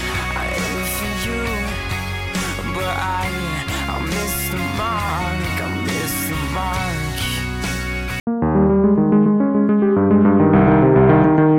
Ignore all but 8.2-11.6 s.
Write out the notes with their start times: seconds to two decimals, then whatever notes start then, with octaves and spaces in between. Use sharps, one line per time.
8.27 A#3
8.42 D#2
8.55 G3
8.69 G3
8.84 G#3
8.97 D#3
9.12 G#3
9.26 G#3
9.40 C#4
9.54 G#3
9.69 G#3
9.82 G4
9.96 G2
10.11 G#3
10.25 G2
10.40 D#3
10.53 C2
10.68 D#3
10.82 C3
10.96 C2
11.09 D#3
11.24 D#3
11.38 D#3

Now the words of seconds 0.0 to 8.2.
I aim for you, but I, I miss the mark, I miss the mark.